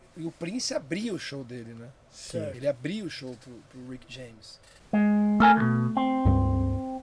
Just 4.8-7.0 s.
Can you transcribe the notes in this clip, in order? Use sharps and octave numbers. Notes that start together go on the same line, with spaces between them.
G#3
A3 A4 A#4 G#5
D2 B2
C4
C#2 G2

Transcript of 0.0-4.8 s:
E o Prince abria o show dele, né? Sim. Ele abria o show pro, pro Rick James.